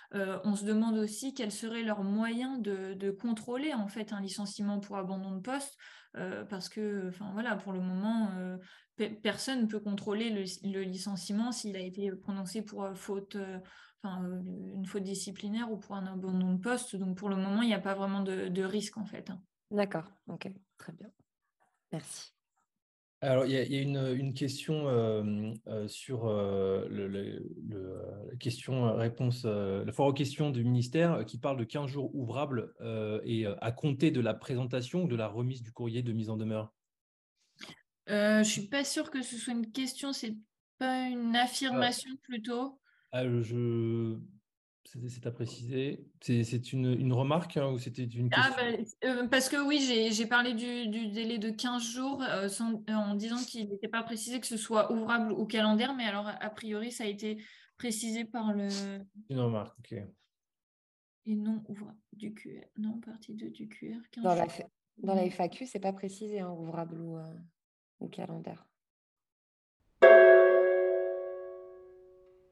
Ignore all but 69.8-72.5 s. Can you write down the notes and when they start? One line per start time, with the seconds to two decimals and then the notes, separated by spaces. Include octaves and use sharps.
70.02 F#4 C5 C#5 E5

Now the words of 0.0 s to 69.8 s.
euh, on se demande aussi quels seraient leurs moyens de, contrôler en fait un licenciement pour abandon de poste, euh, parce que enfin voilà pour le moment personne ne peut contrôler le, licenciement s'il a été prononcé pour faute, une faute disciplinaire ou pour un abandon de poste. Donc pour le moment il n'y a pas vraiment de, risque en fait. Hein. D'accord, ok, très bien, merci. Alors, il y a, une, question euh, euh, sur euh, la question-réponse, la foire aux questions du ministère qui parle de 15 jours ouvrables et à compter de la présentation ou de la remise du courrier de mise en demeure? je ne suis pas sûre que ce soit une question, c'est pas une affirmation plutôt. Ah, je c'est à préciser. C'est une, remarque hein, ou c'était une ah, question? bah, euh, Parce que oui, j'ai parlé du, délai de 15 jours euh, en disant qu'il n'était pas précisé que ce soit ouvrable ou calendaire, mais alors a priori, ça a été précisé par le. Une remarque, ok. Et non ouvrable du QR. Non, partie 2 du QR. dans, la, dans la FAQ, c'est pas précisé, hein, ouvrable ou, euh, ou calendaire.